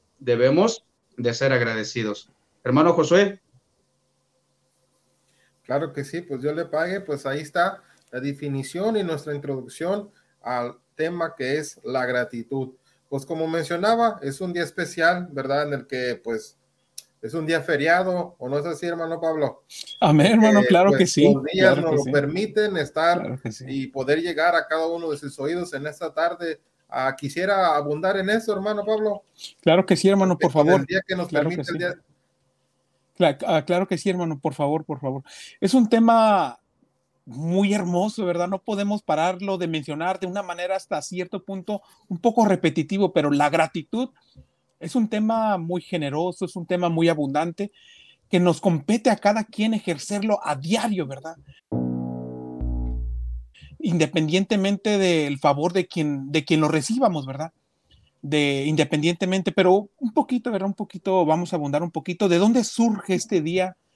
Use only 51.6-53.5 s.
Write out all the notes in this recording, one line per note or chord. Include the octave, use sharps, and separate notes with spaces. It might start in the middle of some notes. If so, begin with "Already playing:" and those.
B1 B3
A#1